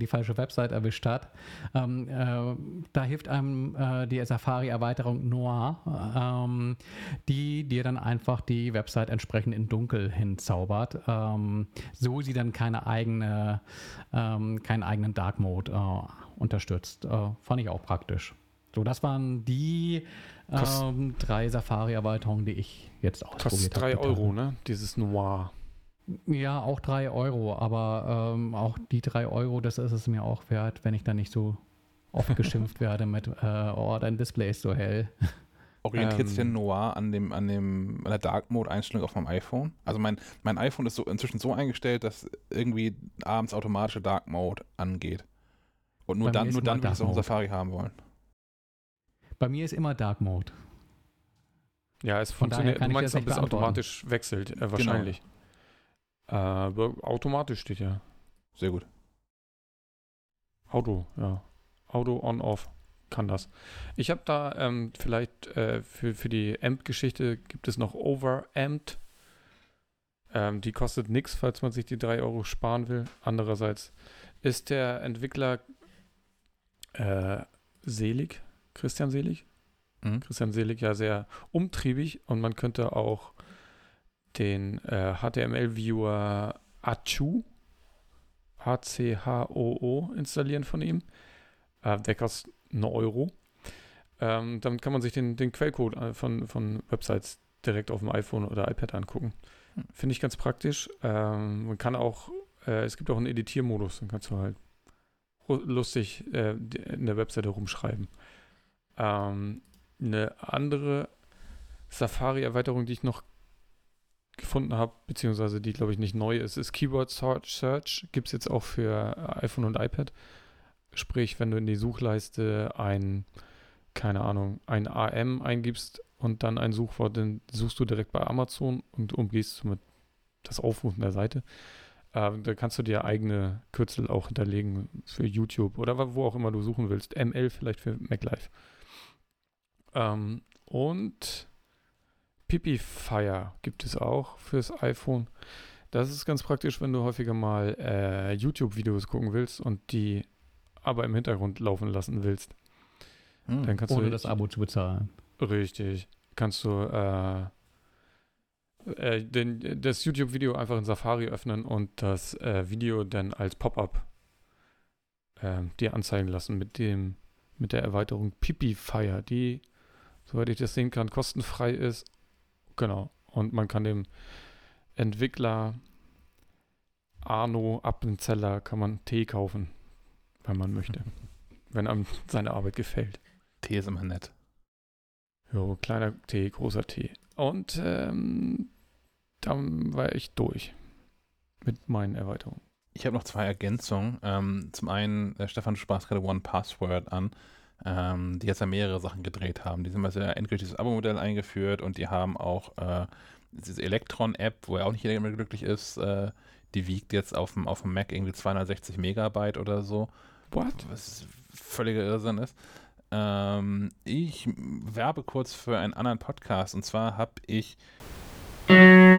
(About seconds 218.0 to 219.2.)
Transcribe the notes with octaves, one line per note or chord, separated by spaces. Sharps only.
F#3